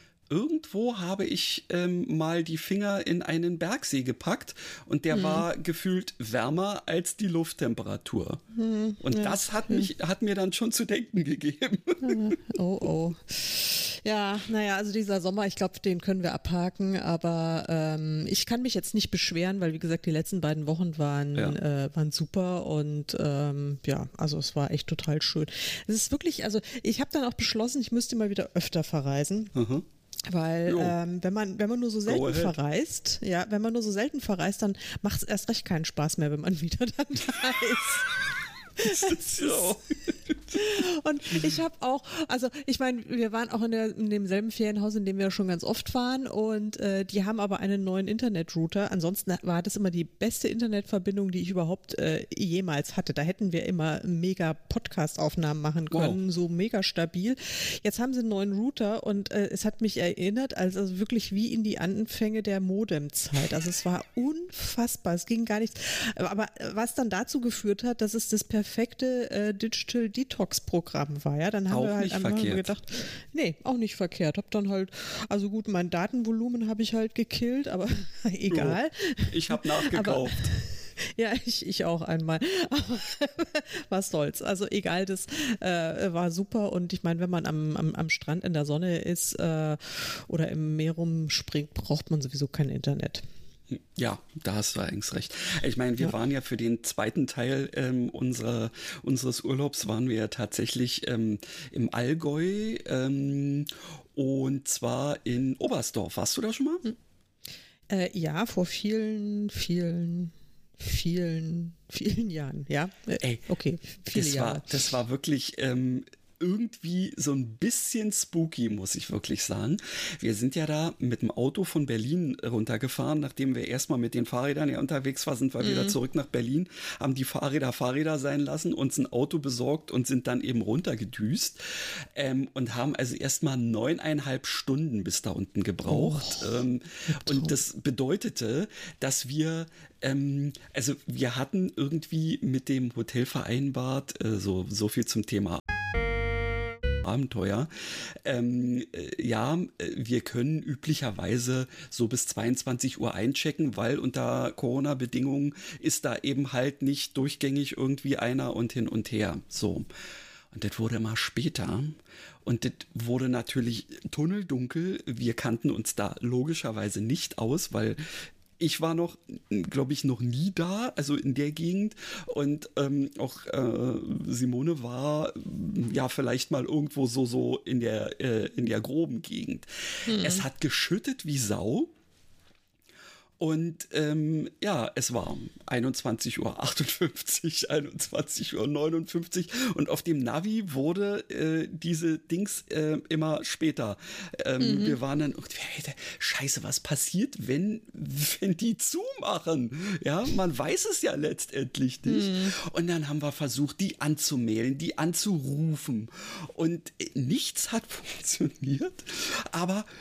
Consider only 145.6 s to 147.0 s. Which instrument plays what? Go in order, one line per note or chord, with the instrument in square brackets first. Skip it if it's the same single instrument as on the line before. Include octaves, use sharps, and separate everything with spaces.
[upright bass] G2 [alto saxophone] G#5
[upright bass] G1 G2 [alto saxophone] A#3
[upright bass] C#2 G#2 [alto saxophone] B4